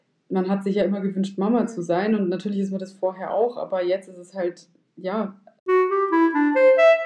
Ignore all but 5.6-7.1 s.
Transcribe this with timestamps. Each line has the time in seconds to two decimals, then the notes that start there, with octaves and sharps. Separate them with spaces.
5.68 F#4
5.90 G4
6.12 E4
6.34 D4
6.55 C5
6.78 E5